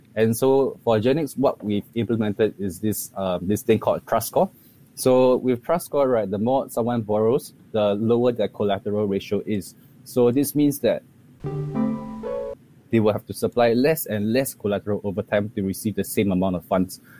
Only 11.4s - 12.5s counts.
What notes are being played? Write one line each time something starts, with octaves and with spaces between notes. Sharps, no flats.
D3 G4
A3 C4 B5 D6
A4 B4 C#5